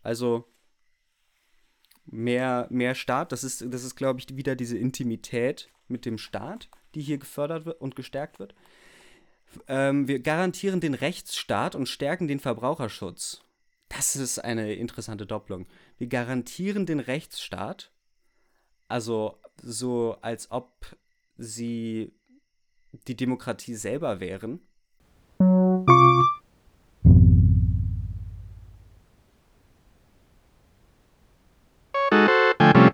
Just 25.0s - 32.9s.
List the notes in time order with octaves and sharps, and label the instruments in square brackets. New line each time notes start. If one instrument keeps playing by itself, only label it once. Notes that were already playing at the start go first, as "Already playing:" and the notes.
[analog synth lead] F#3
[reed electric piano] C3 F4 C#6 [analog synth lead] D6
[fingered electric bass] G#1 F2 B2
[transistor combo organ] C#5
G#3 D#4 F#4 A4
F#4 A4 C5
D3 F3 A3 G5 G#5
C3 F3 G3 A3 C#4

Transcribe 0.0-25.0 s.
Also mehr, mehr Staat, das ist, das ist, glaube ich, wieder diese Intimität mit dem Staat, die hier gefördert wird und gestärkt wird. Ähm, wir garantieren den Rechtsstaat und stärken den Verbraucherschutz. Das ist eine interessante Doppelung. Wir garantieren den Rechtsstaat, also so als ob sie die Demokratie selber wären,